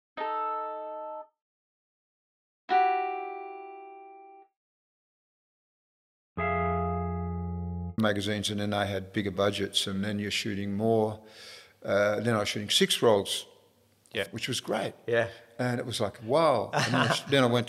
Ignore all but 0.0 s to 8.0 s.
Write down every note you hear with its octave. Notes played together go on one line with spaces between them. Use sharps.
D#4 A4
E4 F#4 G4
F2 G#4 E5 F5